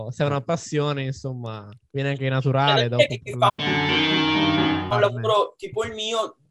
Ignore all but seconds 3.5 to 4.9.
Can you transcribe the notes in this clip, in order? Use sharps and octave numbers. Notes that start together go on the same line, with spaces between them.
D3
F#2
F#2 D#3
F#2
G2
F#2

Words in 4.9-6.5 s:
un lavoro tipo il mio